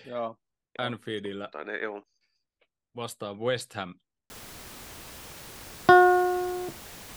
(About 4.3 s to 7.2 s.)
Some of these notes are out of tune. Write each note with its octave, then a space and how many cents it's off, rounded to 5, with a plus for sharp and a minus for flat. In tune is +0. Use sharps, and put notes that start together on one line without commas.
F#4 -45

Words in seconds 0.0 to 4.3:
Joo. Anfieldillä vastaan West Ham,